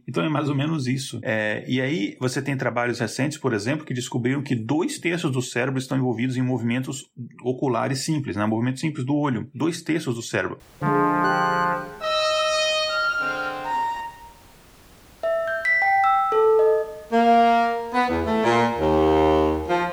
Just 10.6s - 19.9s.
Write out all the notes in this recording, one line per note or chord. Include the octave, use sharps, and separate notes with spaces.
D3 F3 G#3
G4 F#6
D#5 E6
D#6
F6
D3 G#3 C4
A#5
E5
G6
B6
G5
E6
A4
D#5
A#3
B3
E2
A3
A#2
D#2
F3